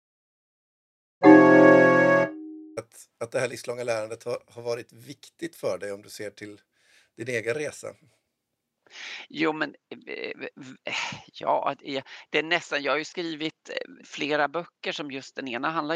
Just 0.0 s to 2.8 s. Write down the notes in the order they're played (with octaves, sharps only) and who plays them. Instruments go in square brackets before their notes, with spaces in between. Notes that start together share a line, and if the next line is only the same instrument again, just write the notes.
[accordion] C3 F3 C#5 [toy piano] D#4 G4 F#5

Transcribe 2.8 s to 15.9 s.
att, att det här livslånga lärandet har, har varit viktigt för dig om du ser till din egen resa? Jo men ja, det är nästan, jag har ju skrivit eh, flera böcker som just den ena handlar